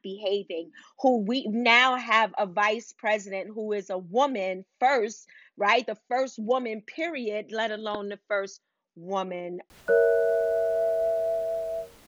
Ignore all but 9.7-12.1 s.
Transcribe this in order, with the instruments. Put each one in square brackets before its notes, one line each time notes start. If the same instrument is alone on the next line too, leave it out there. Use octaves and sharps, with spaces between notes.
[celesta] A#4 C#5 F#6 [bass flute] E5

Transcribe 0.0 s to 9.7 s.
behaving who we now have a vice president who is a woman first right? The first woman, period, let alone the first woman